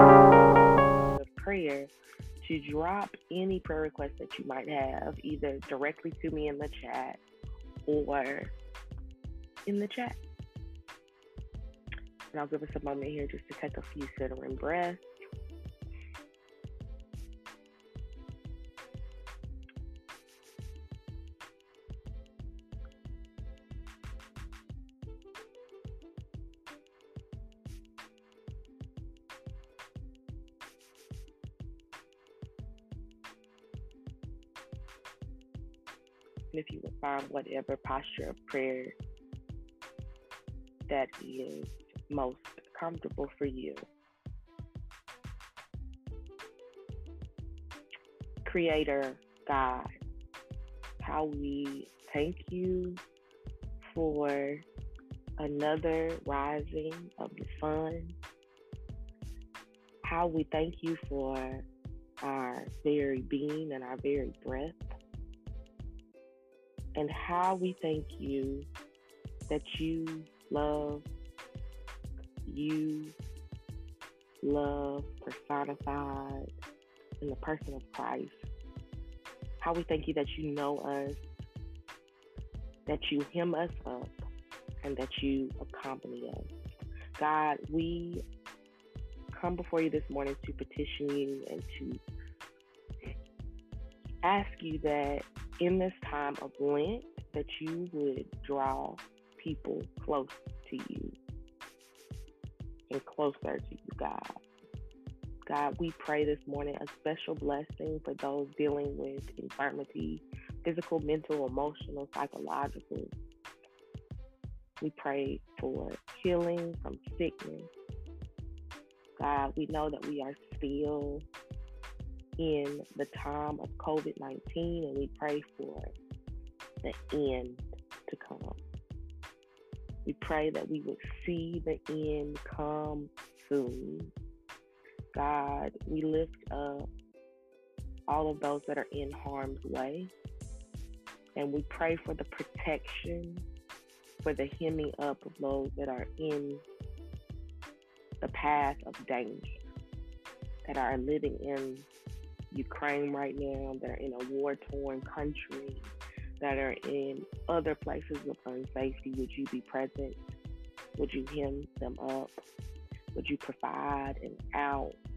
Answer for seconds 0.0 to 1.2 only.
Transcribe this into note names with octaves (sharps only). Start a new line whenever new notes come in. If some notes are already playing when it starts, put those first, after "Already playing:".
Already playing: C#3 G3 C#4 F4
G4
A#4
A#4
C#5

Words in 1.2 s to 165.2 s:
of prayer to drop any prayer requests that you might have, either directly to me in the chat or in the chat. And I'll give us a moment here just to take a few centering breaths. If you would find whatever posture of prayer that is most comfortable for you. Creator God, how we thank you for another rising of the sun. How we thank you for our very being and our very breath. And how we thank you that you love, you love personified in the person of Christ. How we thank you that you know us, that you hem us up, and that you accompany us. God, we come before you this morning to petition you and to ask you that in this time of Lent, that you would draw people close to you and closer to you, God. God, we pray this morning a special blessing for those dealing with infirmity, physical, mental, emotional, psychological. We pray for healing from sickness. God, we know that we are still in the time of COVID 19 and we pray for the end to come. We pray that we would see the end come soon. God, we lift up all of those that are in harm's way. And we pray for the protection, for the hemming up of those that are in the path of danger, that are living in Ukraine right now, that are in a war torn country, that are in other places of unsafety. Would you be present? Would you hem them up? Would you provide an out